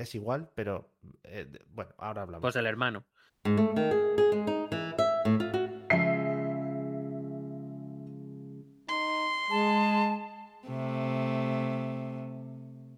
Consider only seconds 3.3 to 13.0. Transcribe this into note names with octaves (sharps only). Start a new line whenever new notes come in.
G#2
A3
D#3
G#4
G#4
G#3
D#4
E3
E5
A2
F4
F#4
C#3 F3 G#3 E5 C7
D#4 C6
G#3 G#4 A5
C3 A3